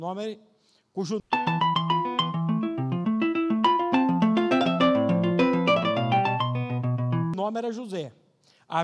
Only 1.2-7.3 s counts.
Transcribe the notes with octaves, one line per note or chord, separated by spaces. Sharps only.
B3 A5
E3 A5
E3 B5
E3 C6
F4 B5
B3
E3 C6
E3
A3
E4
C3
F3
A3
E4
E4
A3
F4 B5
F4
C4 A5
F3
A3
F4 F5
C4 E5
F5
F3 E5
C4 D5
A2
F3
F4
C4 B4
F3
A2 D5
E5
A2 D5
B2 F5
G3 G5
B2 A5
B2 C6
B3
B2
B2
B2
E3